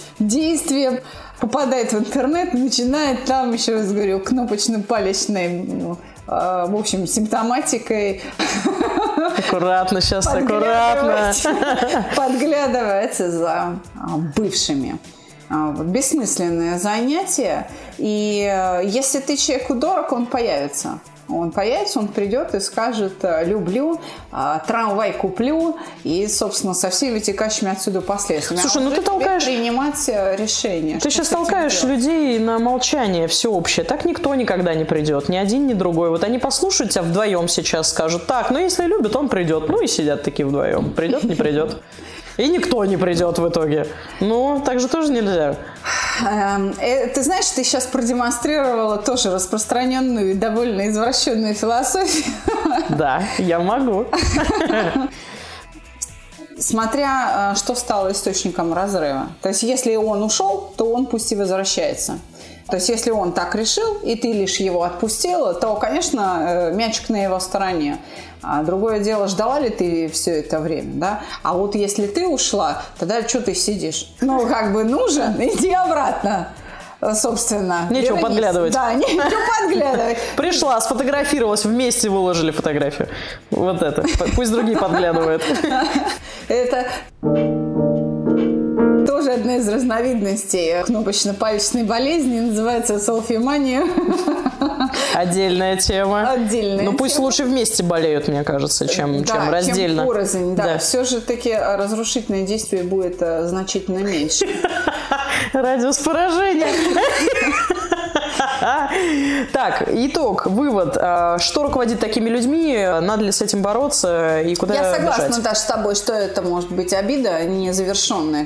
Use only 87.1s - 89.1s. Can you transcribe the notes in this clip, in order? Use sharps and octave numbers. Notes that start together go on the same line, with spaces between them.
D#3 A#3 D4 A4 D5
D#3 A#3 D4 A4 D5
F3 A#3 D#4 A4
F3 A#3 D#4 A4